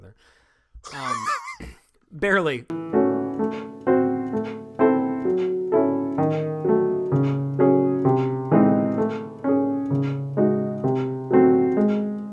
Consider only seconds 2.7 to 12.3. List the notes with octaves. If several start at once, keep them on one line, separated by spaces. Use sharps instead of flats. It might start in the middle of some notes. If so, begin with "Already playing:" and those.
Already playing: E3
A3 C#4 F#4
A3
C4 F#4 C5
A3
C4 E4 A4 C5
F#3
C#4 E4 A4
D#3
F#3 A3
C#3
F#3 C#4 G#4
C3
E3 G#3 C4 D#4
A3
C#4 G#4
C#3
G#3 D#4 F#4
C3
F#3 A3 C4 F#4
G#3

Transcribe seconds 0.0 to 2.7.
there. Um, barely,